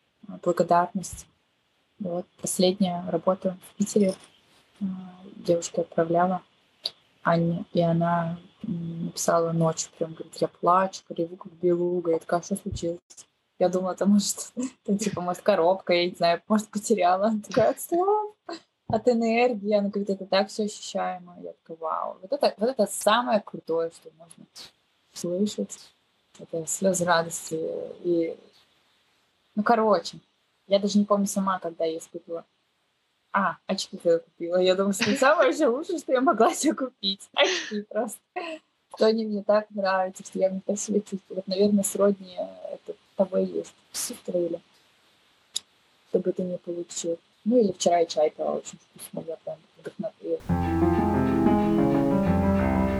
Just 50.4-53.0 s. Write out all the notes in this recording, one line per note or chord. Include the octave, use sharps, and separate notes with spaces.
F2
E3
F3
G#3
C3
E3
G#3
E3
C#3
C#3
G3
F2
G3
C2
G3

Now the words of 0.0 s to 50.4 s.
благодарность Вот последняя работа в Питере а, девушка отправляла Анне, и она написала ночью, прям говорит, я плачу, реву как белуга. Я такая, что случилось? Я думала, там, может, там, типа, может, коробка, я не знаю, может, потеряла. Она такая, стоп, от энергии. Она говорит, это так все ощущаемо. Я такая, вау. Вот это, вот это самое крутое, что можно слышать. Это слезы радости. И, ну, короче, я даже не помню сама, когда я испытывала. А, очки когда купила. Я думаю, что самое же лучшее, что я могла себе купить. Очки просто. Что они мне так нравятся, что я так себя чувствую. Вот, наверное, сродни это того и есть. Сутроили. Чтобы ты не получил. Ну или вчера я чай пила очень вкусно. Я прям вдохнов...